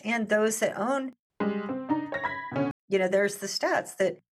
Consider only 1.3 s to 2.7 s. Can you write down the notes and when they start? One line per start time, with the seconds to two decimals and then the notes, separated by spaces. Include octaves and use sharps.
1.40 G3 G#3
1.69 C4
1.89 D4 D#4 A#5
2.12 C#5 A#6
2.24 B5 G#6 B6
2.52 B2 D3 C#4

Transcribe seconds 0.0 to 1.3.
And those that own,